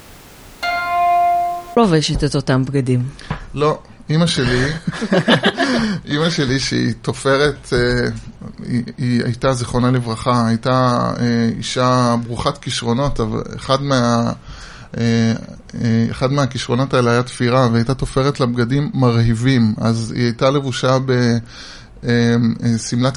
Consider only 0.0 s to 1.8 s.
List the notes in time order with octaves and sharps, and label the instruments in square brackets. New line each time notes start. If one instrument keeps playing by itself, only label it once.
[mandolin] F4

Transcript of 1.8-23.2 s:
לובשת את אותם בגדים. לא, אימא שלי, אימא שלי שהיא תופרת, אה, היא, היא הייתה, זיכרונה לברכה, הייתה אה, אישה ברוכת כישרונות, אבל אחד מה... אה, אחד מהכישרונות האלה היה תפירה, והייתה תופרת לה בגדים מרהיבים, אז היא הייתה לבושה ב... אה, אה, שמלת